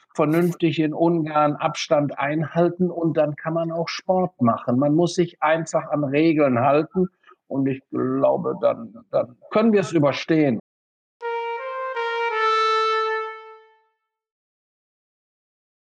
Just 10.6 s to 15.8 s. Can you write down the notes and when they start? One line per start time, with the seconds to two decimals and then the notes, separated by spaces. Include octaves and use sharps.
11.23 A#4
11.59 C5
11.95 A#4
12.31 A4